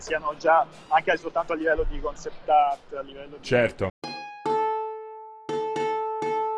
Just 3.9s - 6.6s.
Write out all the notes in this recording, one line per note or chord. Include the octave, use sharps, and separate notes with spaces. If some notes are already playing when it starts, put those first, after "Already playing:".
G#5
A4
A4
A4
A4